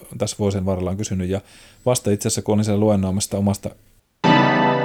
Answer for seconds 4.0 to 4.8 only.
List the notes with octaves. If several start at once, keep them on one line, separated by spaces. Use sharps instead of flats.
C#3 E3 G3 B3 D#4 A5 B5